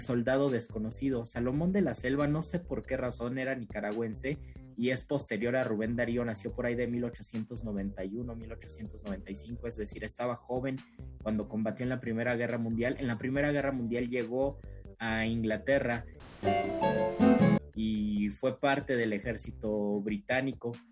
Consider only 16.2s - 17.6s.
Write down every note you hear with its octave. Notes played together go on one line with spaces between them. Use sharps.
F#4 G4 D5 D#5 F5
E4
D2 C#5 A5
F4
A3 B3 C4 F#4
C3 E3 G#3 C5 C#5